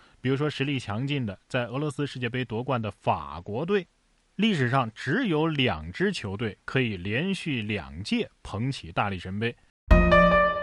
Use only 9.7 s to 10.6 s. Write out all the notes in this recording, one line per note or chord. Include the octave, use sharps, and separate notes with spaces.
F3 D#5
D5
D5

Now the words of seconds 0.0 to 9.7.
比如说实力强劲的，在俄罗斯世界杯夺冠的法国队，历史上只有两支球队可以连续两届捧起大力神杯。